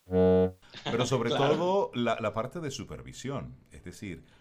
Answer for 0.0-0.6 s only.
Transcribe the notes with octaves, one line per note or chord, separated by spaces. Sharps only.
F#2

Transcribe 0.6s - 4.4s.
pero sobre todo la, la parte de supervisión, es decir,